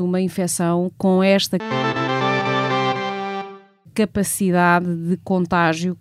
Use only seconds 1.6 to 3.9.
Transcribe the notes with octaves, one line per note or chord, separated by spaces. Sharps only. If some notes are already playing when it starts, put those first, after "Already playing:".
Already playing: A3
C3 G4 C5
E4 A4
C3 E4 A4
G4 C5
G3 A4 D5
C3 A4 D5
A4
G3 G4 C5
G3 C5